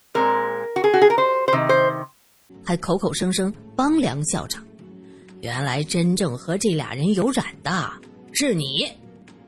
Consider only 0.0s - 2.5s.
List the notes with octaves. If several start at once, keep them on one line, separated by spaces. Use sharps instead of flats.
A#2 G#3 C4 A#4
F#4
G#4
F#4
G#4
A#4
C5
C5
C3 D#3
C5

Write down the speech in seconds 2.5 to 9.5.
还口口声声帮梁校长？原来真正和这俩人有染的是你。